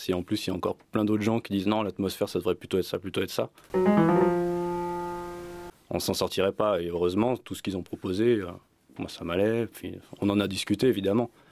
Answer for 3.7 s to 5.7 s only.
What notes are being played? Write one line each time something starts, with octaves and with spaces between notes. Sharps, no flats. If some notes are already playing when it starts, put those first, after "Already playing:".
F#3
G#3
E3
F3
F#3
F3